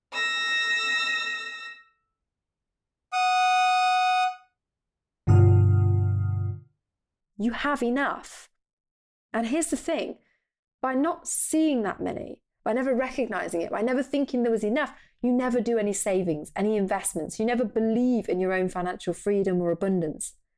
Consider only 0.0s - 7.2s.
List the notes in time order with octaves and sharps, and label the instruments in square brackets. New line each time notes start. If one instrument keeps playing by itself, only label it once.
[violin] E6 A#6
[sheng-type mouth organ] F#5 D#6
[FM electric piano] G2 B2 D3 F4 D#6 F6